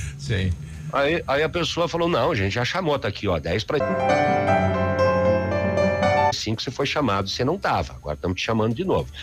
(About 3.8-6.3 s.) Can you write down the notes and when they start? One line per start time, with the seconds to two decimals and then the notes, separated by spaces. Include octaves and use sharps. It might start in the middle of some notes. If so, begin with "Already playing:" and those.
Already playing: G2 C5 E5
3.89 G3
4.00 G5
4.09 D3 D5 F#5
4.28 G2
4.47 F#2 E5 G5
4.67 G3
4.74 C5
4.86 D3
4.99 C5
5.05 F#2
5.25 A2 C5
5.45 A2
5.51 D5
5.64 G3
5.77 D5
5.84 G3
6.02 G2 D5 F#5
6.17 A5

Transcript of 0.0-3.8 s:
Sim. Aí, aí a pessoa falou: não, a gente já chamou, tá aqui, ó, 10 para